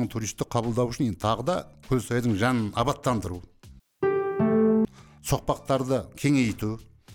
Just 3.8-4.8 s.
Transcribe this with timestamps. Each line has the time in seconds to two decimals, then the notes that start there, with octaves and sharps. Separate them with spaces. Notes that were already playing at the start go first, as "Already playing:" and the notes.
4.03 G4
4.39 A3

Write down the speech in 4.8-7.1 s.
соқпақтарды кеңейту